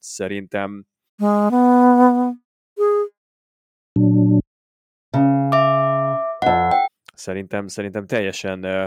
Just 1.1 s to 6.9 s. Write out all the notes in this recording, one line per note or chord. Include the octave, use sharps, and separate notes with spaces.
G#3
B3
G#4
A#2 F#3 D4
C#3
E5 D6
F2 G#2 F#5
G5